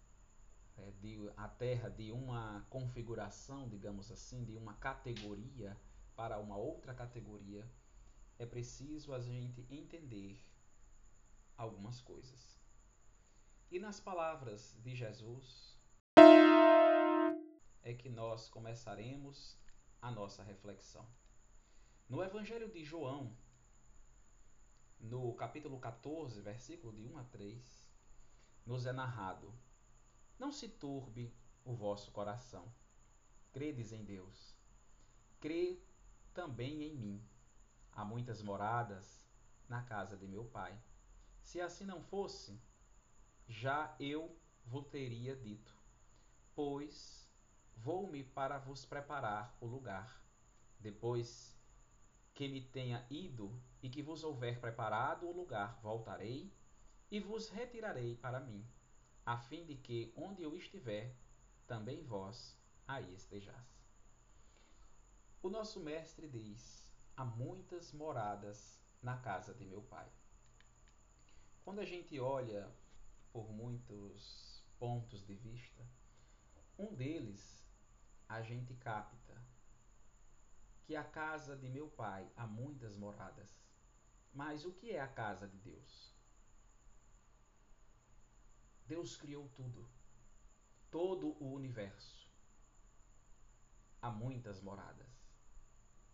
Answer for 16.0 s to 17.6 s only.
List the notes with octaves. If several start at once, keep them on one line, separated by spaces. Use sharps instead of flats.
D#4 F4 E5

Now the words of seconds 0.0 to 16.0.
é, de, a Terra de uma configuração, digamos assim, de uma categoria para uma outra categoria, é preciso a gente entender algumas coisas. E nas palavras de Jesus